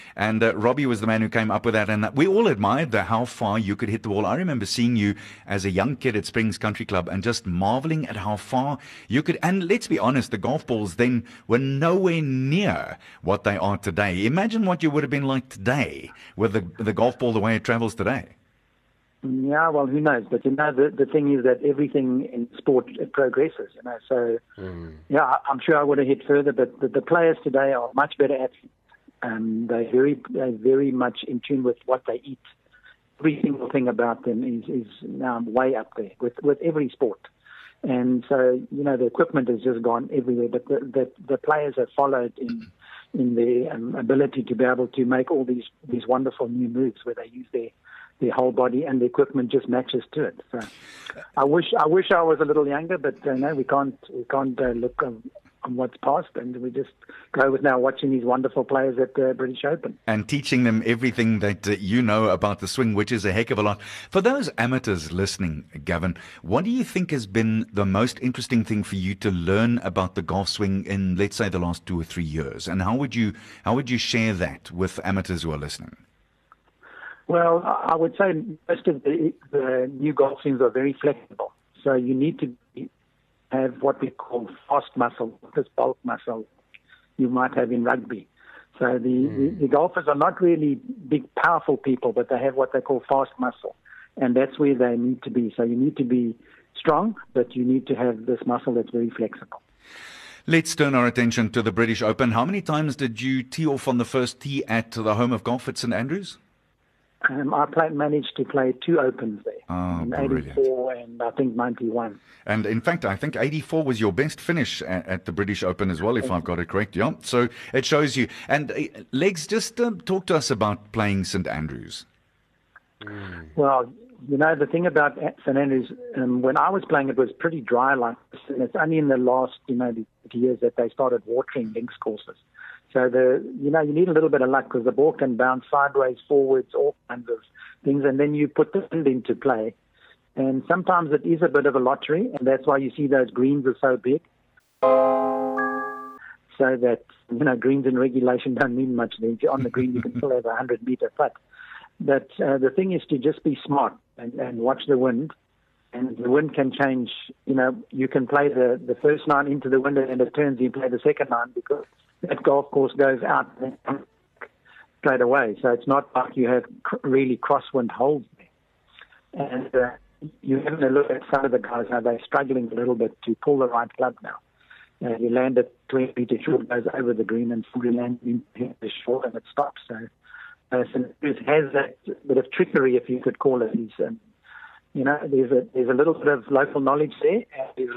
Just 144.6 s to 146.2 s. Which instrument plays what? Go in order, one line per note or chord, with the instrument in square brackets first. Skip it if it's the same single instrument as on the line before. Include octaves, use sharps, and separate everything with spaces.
[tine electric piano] C4 G#4 [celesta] C5 E5 C6
[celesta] D6 G#6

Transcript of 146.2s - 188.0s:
So that you know, greens in regulation don't mean much. If you're on the green, you can still have a hundred meter putt. But uh, the thing is to just be smart and, and watch the wind. And the wind can change. You know, you can play the, the first nine into the wind and it turns. You play the second nine because that golf course goes out straight away. So it's not like you have really crosswind holes there. And uh, you have a look at some of the guys how they're struggling a little bit to pull the right club now. Uh, you land at 20 meter short, goes over the green, and you land the short, and it stops. So, uh, St. Has that bit of trickery, if you could call it. He's, um, you know, there's a there's a little bit of local knowledge there, and there's a